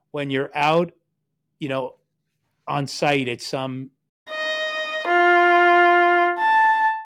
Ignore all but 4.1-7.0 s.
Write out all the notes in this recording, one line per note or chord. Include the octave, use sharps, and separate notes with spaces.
D#5
F4
A5